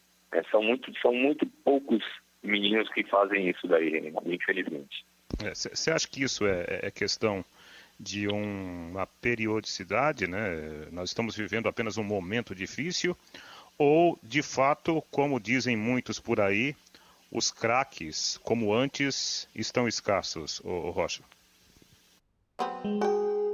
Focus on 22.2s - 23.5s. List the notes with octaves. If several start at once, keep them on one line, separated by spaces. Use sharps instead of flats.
F#3 B3 C4
G#3
F#4 G#4 G5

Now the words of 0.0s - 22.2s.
É, são, muito, são muito poucos meninos que fazem isso daí, infelizmente. Você é, acha que isso é, é questão de um, uma periodicidade, né? Nós estamos vivendo apenas um momento difícil, ou de fato, como dizem muitos por aí, os craques, como antes, estão escassos, o Rocha?